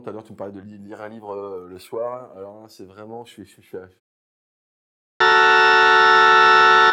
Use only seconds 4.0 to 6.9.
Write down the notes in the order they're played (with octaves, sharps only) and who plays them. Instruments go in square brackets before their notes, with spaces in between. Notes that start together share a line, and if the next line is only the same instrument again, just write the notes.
[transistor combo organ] F#4 A4 A5 A#5 E6 F6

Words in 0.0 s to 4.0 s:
Tout à l'heure, tu me parlais de li- lire un livre euh, le soir. Alors là, c'est vraiment, je suis, je suis, je